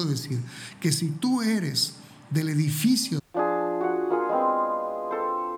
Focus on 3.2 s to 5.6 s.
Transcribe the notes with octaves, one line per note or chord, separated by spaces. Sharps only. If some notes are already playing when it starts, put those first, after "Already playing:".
F3 D4 G#4
F#4 F#5
A#3 F4 G#4
G#3 B3 C4
A4 C5